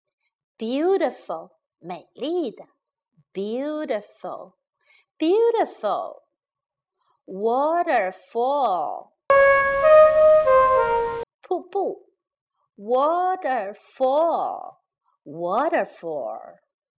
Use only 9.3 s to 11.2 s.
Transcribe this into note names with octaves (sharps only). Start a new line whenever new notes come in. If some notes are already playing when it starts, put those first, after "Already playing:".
Already playing: C#5
D#5
D#5
C5
A#4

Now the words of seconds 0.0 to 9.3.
！Beautiful，美丽的。beautiful, beautiful. Waterfall,